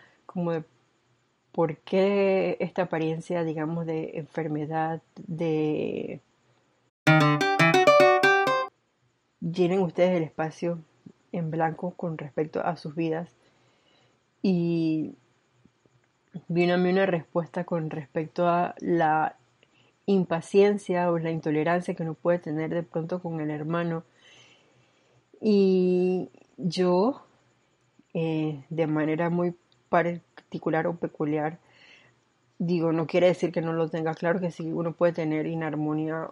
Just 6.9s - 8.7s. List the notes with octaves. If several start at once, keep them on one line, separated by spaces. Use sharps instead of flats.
D#3
D3
G4
E3
F#4
D5
F#4
G4
C5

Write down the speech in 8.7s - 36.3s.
llenen ustedes el espacio en blanco con respecto a sus vidas? Y vino a mí una respuesta con respecto a la impaciencia o la intolerancia que uno puede tener de pronto con el hermano. Y yo, eh, de manera muy particular o peculiar, digo, no quiere decir que no lo tenga claro, que sí uno puede tener inarmonía